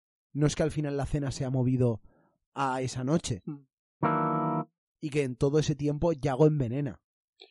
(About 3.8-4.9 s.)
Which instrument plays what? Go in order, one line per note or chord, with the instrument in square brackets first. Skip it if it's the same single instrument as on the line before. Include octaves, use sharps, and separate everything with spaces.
[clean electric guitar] D#3 E3 F#3 A#3 D4 E4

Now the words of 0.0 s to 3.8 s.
No es que al final la cena se ha movido a esa noche, Mm.